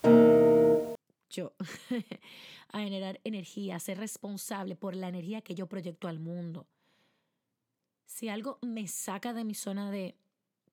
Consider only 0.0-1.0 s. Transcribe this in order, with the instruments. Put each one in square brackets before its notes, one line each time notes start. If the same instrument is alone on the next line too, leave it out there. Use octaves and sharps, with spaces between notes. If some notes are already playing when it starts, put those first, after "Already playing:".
[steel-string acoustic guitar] E2 C3 A#3 D#4